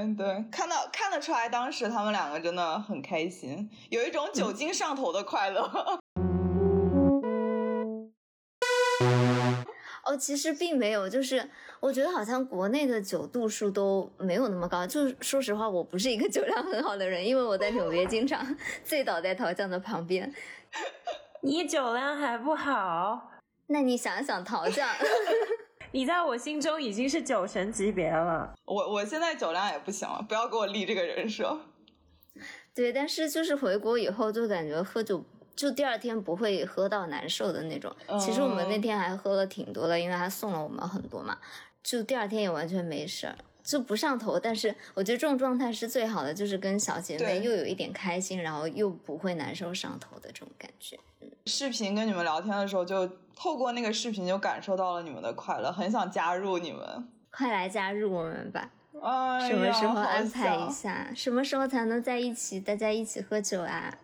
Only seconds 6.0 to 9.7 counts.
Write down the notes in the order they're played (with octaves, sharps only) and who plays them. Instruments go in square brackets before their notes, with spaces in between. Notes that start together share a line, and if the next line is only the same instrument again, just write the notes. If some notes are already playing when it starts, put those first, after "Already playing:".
[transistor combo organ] F2 F#3
[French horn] G4
C#4
[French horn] A3 [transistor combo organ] B4
[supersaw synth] B4
B2